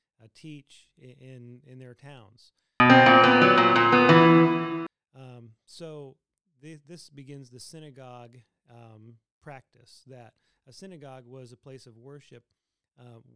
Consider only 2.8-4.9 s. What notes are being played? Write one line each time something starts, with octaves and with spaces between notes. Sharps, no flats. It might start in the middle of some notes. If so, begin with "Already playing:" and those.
Already playing: B2
C4
A#2
B3
F#3
A#2
A#2
B3
E3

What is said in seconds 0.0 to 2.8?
uh, teach in in their towns.